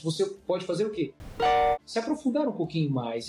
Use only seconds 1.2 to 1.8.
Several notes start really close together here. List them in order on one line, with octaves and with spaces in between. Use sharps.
A#4 F#5 D5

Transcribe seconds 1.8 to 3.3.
Se aprofundar um pouquinho mais.